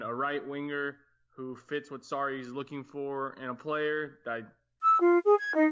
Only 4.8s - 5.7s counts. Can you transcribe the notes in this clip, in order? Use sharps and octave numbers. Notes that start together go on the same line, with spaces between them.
E6
F4
G#4
G#6
D#4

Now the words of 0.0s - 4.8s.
A right winger who fits what Sarri's looking for and a player that